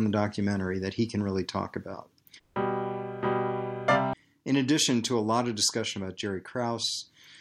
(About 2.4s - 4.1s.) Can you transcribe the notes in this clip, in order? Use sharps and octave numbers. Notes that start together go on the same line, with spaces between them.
B2 G3
B2 G3
C3 G3 D5 F5